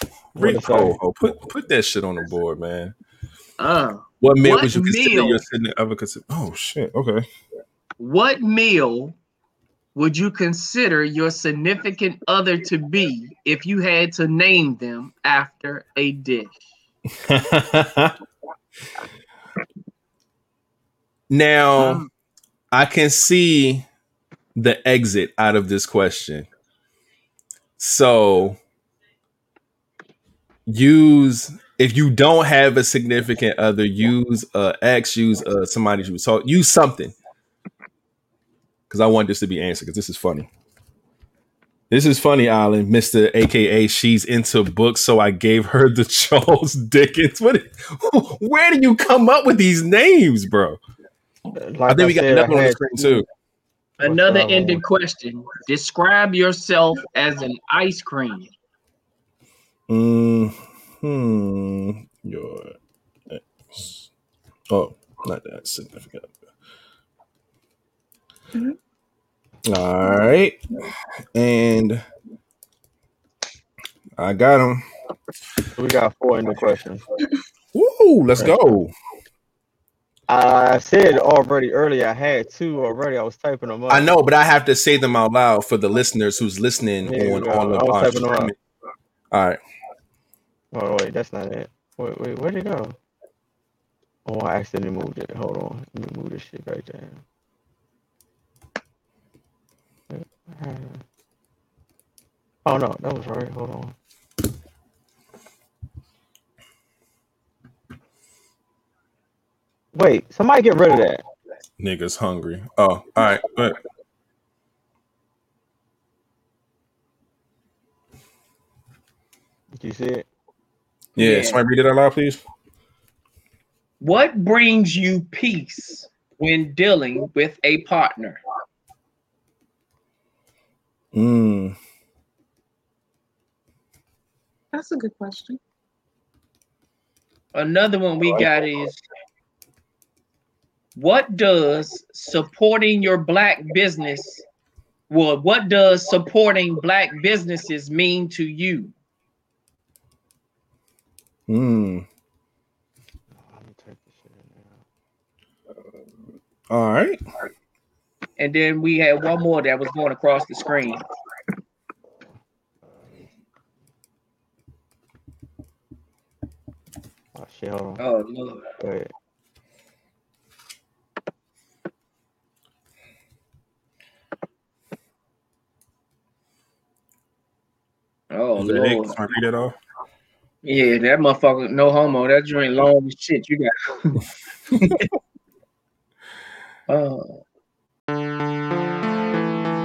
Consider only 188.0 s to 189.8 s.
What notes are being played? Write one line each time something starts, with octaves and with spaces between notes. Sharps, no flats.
D3
D3
F3
A3
E3
E3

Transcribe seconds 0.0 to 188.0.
What is oh, oh, put put that shit on the board, man. Uh, What meal What would you consider meal? your significant other? Consider- oh shit. Okay. what meal would you consider your significant other to be if you had to name them after a dish? now Um, I can see the exit out of this question. So use if you don't have a significant other, use a ex, use uh, somebody you talk, use something. Because I want this to be answered. Because this is funny. This is funny, Island, Mister AKA. She's into books, so I gave her the Charles Dickens. What? Where do you come up with these names, bro? Like I think we got another one on the screen too. another the ended question. Describe yourself as an ice cream. Mm, hmm. Your ex. Oh, not that significant. Mhm. All right, and I got him. We got four in the question. Woo! Let's go. I said already earlier. I had two already. I was typing them up. I know, but I have to say them out loud for the listeners who's listening on on the I was on typing them up. streaming. All right. Oh wait, that's not it. Wait, wait, where'd it go? Oh, I accidentally moved it. Hold on, let me move this shit right there. Hmm. Oh no, that was right. Hold on. Wait, somebody get rid of that. Niggas hungry. Oh, all right. Go ahead. Did you see it? Yeah, Yeah. somebody read it out loud, please. What brings you peace when dealing with a partner? Mm. That's a good question. Another one we got is what does supporting your black business well what does supporting black businesses mean to you Hmm. Let me type this shit in now. All right. And then we had one more that was going across the screen Oh shit, hold on. oh lord Go oh Is that it? lord Can read it off? yeah that motherfucker no homo that joint long as shit you got uh,